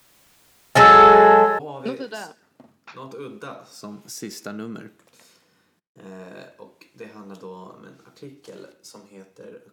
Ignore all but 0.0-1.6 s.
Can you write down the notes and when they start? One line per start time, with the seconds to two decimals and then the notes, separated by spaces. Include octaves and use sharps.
0.75 F#3 G#3 A4 G#5 E6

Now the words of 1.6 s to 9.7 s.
har vi Något udda. något udda som sista nummer. Eh, och det handlar då om en artikel som heter A